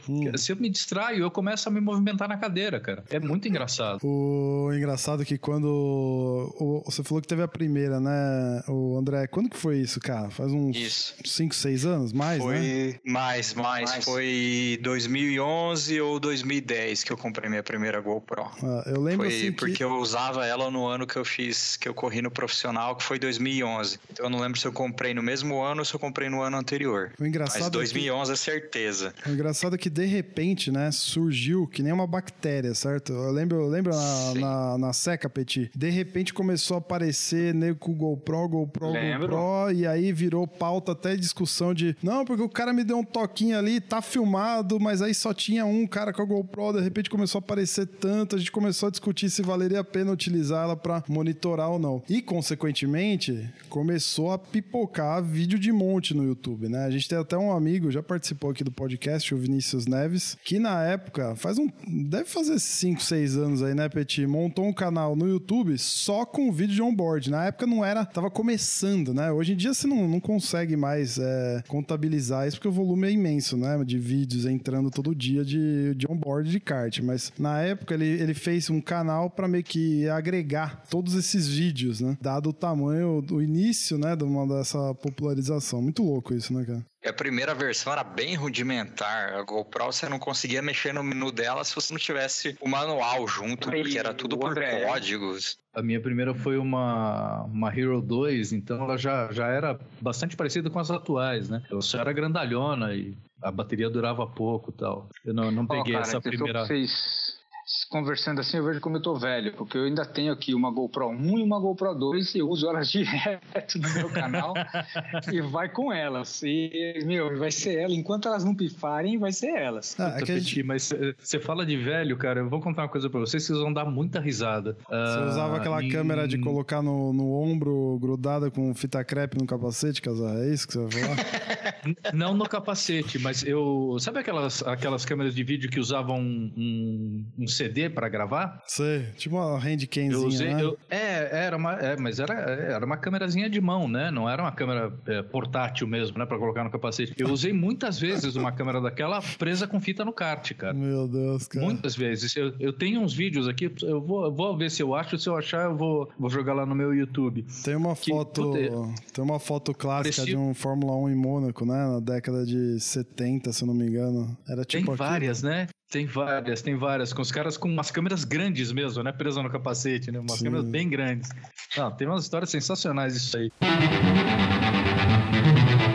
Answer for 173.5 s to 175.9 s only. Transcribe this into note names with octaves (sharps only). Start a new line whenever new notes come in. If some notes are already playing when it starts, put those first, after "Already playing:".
F#3
E3
D#3
G2
F#2
G2
A2
G2
G2
A2
G2
G2
G2
A2
A2
D#3
B2
B2
A2